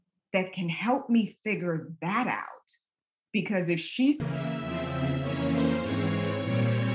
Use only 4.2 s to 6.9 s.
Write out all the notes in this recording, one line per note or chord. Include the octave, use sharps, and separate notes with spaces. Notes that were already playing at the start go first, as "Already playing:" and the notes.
Already playing: C#3 E3 A#3
E5
E2 C#3 F3 C4 E5
F2 E3 A#3 C#4 C#5
C5
G#2 E3 G#3 C4 C#5
A#2 G3 C4 C#5